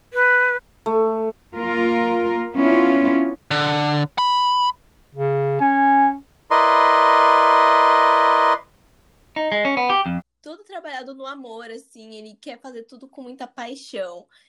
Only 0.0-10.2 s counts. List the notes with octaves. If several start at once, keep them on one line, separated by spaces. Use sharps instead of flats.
B4
A3
A#3 F4 A#4
B3 C#4 D4 E4 F4
D3
B5
C#3
C#4 G#5
E4 A#4 B4 D5 D#5 C6
D#4
G#3
C#4
B3
G4
F2